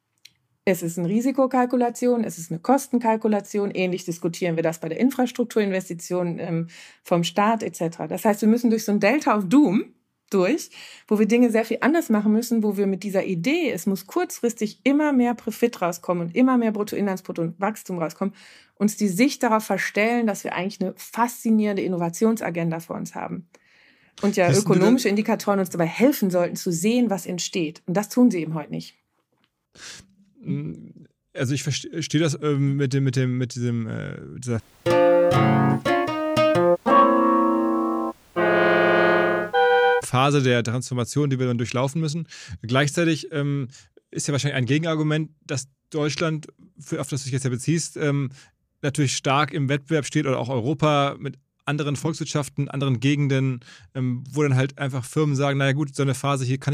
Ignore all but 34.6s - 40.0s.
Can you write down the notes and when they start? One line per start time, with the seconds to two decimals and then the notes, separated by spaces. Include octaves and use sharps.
34.86 F3 D4
35.31 A2 C#3 F#3
35.85 C#4 D4 F4
36.07 D#4
36.37 D#4
36.55 F3
36.86 A#3 C4 E4 C#5
38.37 A2 F3 G#3
39.54 B4 G5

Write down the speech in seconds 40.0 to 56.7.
Phase der Transformation, die wir dann durchlaufen müssen. Gleichzeitig ähm, ist ja wahrscheinlich ein Gegenargument, dass Deutschland, für, auf das du dich jetzt ja beziehst, ähm, natürlich stark im Wettbewerb steht oder auch Europa mit anderen Volkswirtschaften, anderen Gegenden, ähm, wo dann halt einfach Firmen sagen, naja gut, so eine Phase hier kann